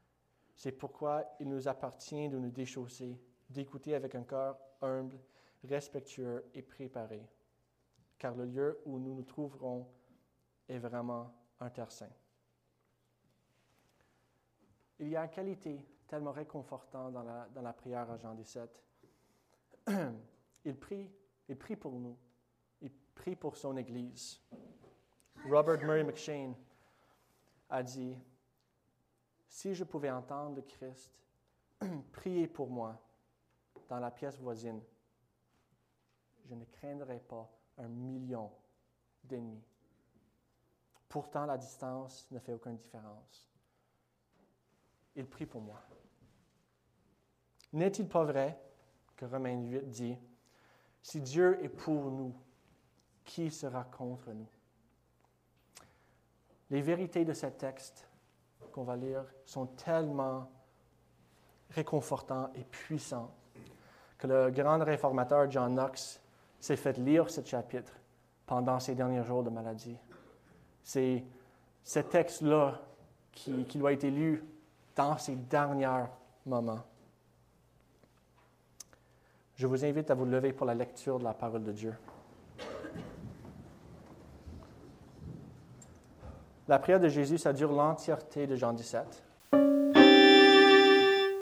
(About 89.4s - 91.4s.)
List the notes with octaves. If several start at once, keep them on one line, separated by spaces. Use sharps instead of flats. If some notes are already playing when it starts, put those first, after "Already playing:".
C#4 D5
C4 C#4 D#4 G4 A6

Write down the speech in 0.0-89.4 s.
C'est pourquoi il nous appartient de nous déchausser, d'écouter avec un cœur humble, respectueux et préparé, car le lieu où nous nous trouverons est vraiment un terre saint. Il y a une qualité tellement réconfortante dans la, dans la prière à Jean 17. il prie, il prie pour nous. Il prie pour son Église. Robert Murray McShane a dit, si je pouvais entendre Christ prier pour moi dans la pièce voisine, je ne craindrais pas un million d'ennemis. Pourtant, la distance ne fait aucune différence il prie pour moi. N'est-il pas vrai que Romains 8 dit, si Dieu est pour nous, qui sera contre nous? Les vérités de ce texte qu'on va lire sont tellement réconfortants et puissants que le grand réformateur John Knox s'est fait lire ce chapitre pendant ses derniers jours de maladie. C'est ce texte-là qui, lui a été lu dans ces derniers moments. Je vous invite à vous lever pour la lecture de la parole de Dieu. La prière de Jésus, ça dure l'entièreté de Jean 17.